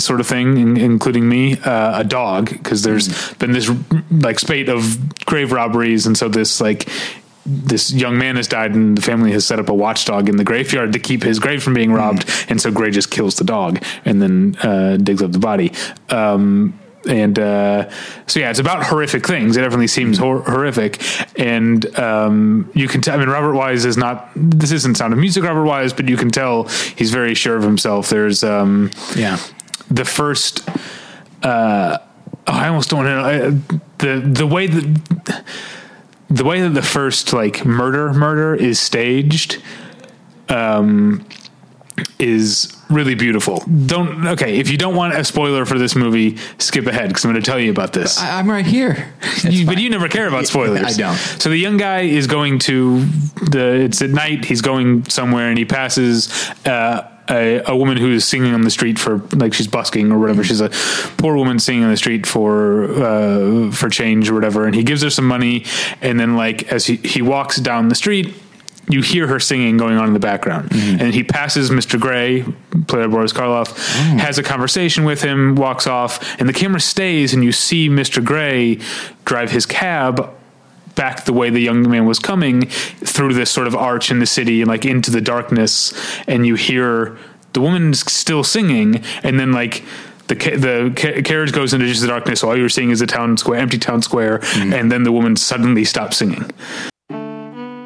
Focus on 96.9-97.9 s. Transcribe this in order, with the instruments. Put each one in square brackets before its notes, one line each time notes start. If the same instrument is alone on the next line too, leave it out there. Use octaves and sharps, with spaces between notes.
[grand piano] D3 [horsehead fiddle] A3
[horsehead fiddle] B3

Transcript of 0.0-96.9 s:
sort of thing, in, including me, uh, a dog, because there's been this like spate of grave robberies, and so this like this young man has died, and the family has set up a watchdog in the graveyard to keep his grave from being robbed, and so Gray just kills the dog and then uh, digs up the body. Um, and uh, so yeah, it's about horrific things. It definitely seems hor- horrific, and um, you can tell. I mean, Robert Wise is not. This isn't Sound of Music, Robert Wise, but you can tell he's very sure of himself. There's um, Yeah. the first. Uh, oh, I almost don't know I, the the way that the way that the first like murder murder is staged. Um, is really beautiful. Don't okay if you don't want a spoiler for this movie, skip ahead because I'm going to tell you about this. I, I'm right here. You- but you never care about spoilers. I don't. So the young guy is going to the. It's at night. He's going somewhere, and he passes uh, a, a woman who is singing on the street for like she's busking or whatever. She's a poor woman singing on the street for uh, for change or whatever, and he gives her some money, and then like as he he walks down the street. You hear her singing going on in the background, and he passes Mr. Gray, played by Boris Karloff, has a conversation with him, walks off, and the camera stays, and you see Mr. Gray drive his cab back the way the young man was coming through this sort of arch in the city and like into the darkness and you hear the woman's still singing and then like the ca- the ca- carriage goes into just the darkness. So all you're seeing is a town square empty town square and then the woman suddenly stops singing.